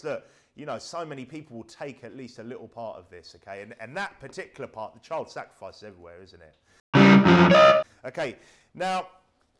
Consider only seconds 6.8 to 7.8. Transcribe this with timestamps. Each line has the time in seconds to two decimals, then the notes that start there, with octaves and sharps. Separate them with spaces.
6.95 C#3 G3
7.25 F#2 F3
7.51 C#5 D#5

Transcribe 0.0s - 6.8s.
Look, you know, so many people will take at least a little part of this. Okay, and and that particular part, the child sacrifice, is everywhere, isn't it?